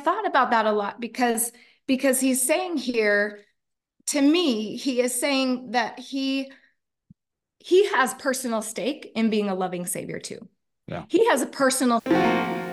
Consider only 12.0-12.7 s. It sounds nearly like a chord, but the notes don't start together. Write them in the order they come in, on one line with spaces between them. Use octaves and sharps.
C4 F3 F#4 F4 A#3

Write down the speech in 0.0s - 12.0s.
thought about that a lot because because he's saying here, to me, he is saying that he he has personal stake in being a loving savior too. Yeah. He has a personal